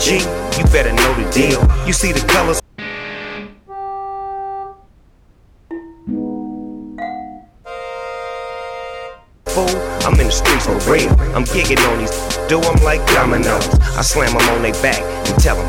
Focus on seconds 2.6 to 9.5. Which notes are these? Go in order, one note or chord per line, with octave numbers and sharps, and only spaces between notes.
G#3 D4
G4
E4
G#3 B3 D#4
F5 F#5
A#4 C5 D#5 F5 A#5